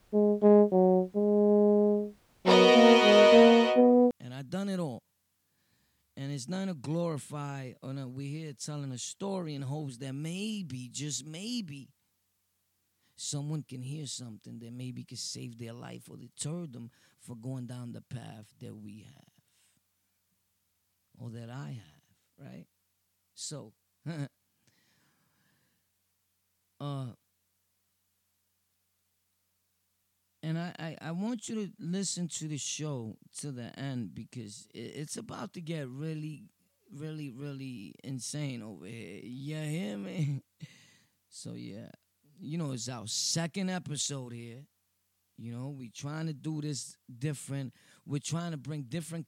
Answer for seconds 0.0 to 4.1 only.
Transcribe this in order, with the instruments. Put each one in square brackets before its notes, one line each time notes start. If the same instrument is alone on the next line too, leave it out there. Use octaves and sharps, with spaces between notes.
[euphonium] G#3
G#3
F#3
G#3
[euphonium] F#3 [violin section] B3 F#4 A#4 D#5
[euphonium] A#3
G#3
A#3
B3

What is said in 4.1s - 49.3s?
And i've done it all. And it's not to glorify or no, we're here telling a story in hopes that maybe, just maybe, someone can hear something that maybe could save their life or deter them for going down the path that we have or that I have, right? So, uh, and I, I, I, want you to listen to the show to the end because it's about to get really, really, really insane over here. You hear me? So yeah, you know it's our second episode here. You know, we trying to do this different. We're trying to bring different